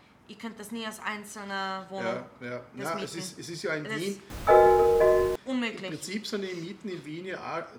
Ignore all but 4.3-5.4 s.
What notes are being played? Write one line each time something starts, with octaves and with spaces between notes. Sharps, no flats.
F#4 A#4 B4 D#5 G#5 E6
A#4
F#4 D#5